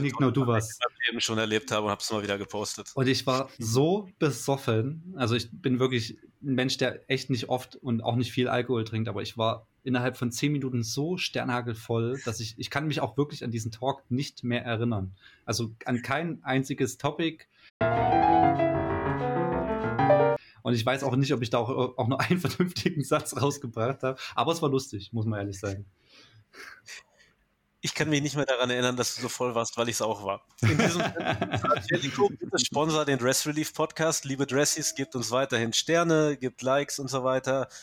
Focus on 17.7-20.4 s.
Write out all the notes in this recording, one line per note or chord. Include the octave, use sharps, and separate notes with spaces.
A#2 E5
F5
C2
F#5
E3 G5
G#5
E3 F#5
C#3 F5
E4 E5
F1
F1
C#3
B3
F3
C2
A3
A#2
C#3 G5
D5
A#4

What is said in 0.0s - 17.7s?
nicht nur du warst. Ich eben schon erlebt habe und habe es mal wieder gepostet. Und ich war so besoffen. Also ich bin wirklich ein Mensch, der echt nicht oft und auch nicht viel Alkohol trinkt, aber ich war innerhalb von zehn Minuten so sternhagelvoll, dass ich, ich kann mich auch wirklich an diesen Talk nicht mehr erinnern. Also an kein einziges Topic.